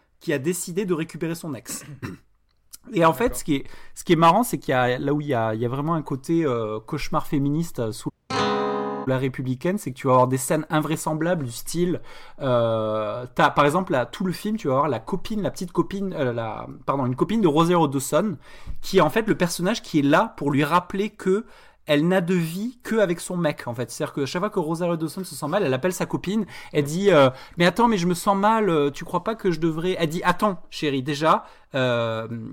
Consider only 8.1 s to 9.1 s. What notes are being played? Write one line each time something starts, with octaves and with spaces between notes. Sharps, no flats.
C#3 G#3 B3 C4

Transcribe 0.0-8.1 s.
qui a décidé de récupérer son ex. Et en fait, ce qui est ce qui est marrant, c'est qu'il y a là où il y a il y a vraiment un côté euh, cauchemar féministe euh, sous